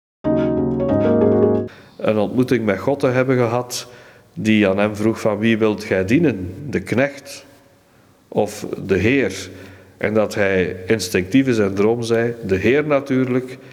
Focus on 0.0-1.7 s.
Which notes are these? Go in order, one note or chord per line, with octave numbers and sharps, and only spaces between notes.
D#2 C#3 F#3 D#4 D#5
D#2 C#3 F#3 D#4
C#5
G#2 F#3 C#4 D#4 D#5
A#3 A#4
G#2 F#3 C#4 G#4
F#4
G#4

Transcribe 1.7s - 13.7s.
een ontmoeting met God te hebben gehad. die aan hem vroeg van wie wilt gij dienen? De knecht of de Heer? En dat hij instinctief in zijn droom zei, de Heer natuurlijk.